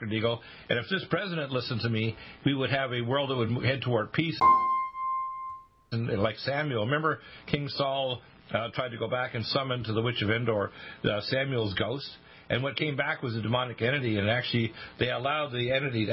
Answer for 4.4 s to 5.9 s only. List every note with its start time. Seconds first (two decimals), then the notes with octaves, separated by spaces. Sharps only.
4.41 C6